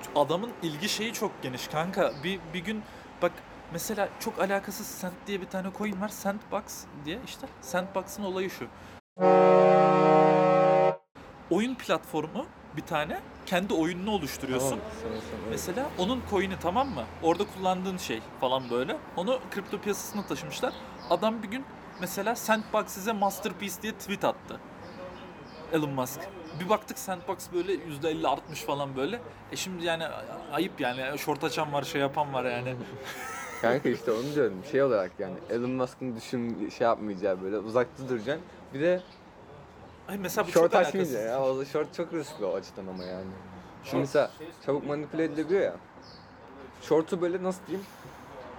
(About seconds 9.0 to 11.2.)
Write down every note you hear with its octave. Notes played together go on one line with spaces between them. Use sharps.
D#3 F#3